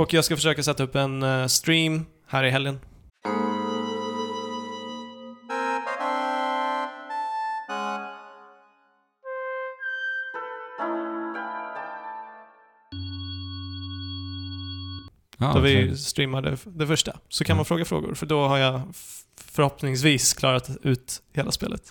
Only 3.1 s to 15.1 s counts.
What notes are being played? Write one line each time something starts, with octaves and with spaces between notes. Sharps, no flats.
G#2 A#3 A4 C5 B5 D#6
C4 A#4 G5 G#5 E6
C5 C#5 D#5 F5
C4 D4 E5 G5 C6
A5
G#3 C#4 F#5 D#6 F#6
C5
G6
A4 B4
A3 C#4 D#4 E4
F5 G5 B5
G5 A5 D6
F#2 C#4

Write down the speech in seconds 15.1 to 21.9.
ja, då vi streamade det första. Så kan Mm. man fråga frågor, för då har jag förhoppningsvis klarat ut hela spelet.